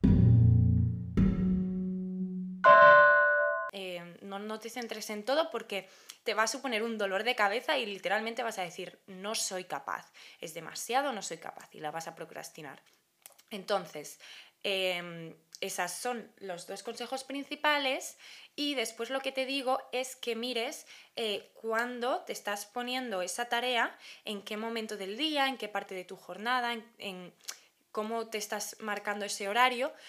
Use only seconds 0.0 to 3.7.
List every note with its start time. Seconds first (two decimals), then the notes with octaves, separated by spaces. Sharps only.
0.04 F2 A#2
1.17 F#3
2.64 D5 E5 C6 F#6